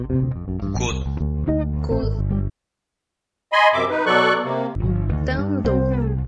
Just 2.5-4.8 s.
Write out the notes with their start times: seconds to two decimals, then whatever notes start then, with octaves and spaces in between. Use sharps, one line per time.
3.52 D#5 G#5 B5 C6
3.73 F#2 C3 E5 D6
3.90 D#4 B4
4.06 B2 F#3 A4 D5 C#6 F#6
4.44 C3 A#3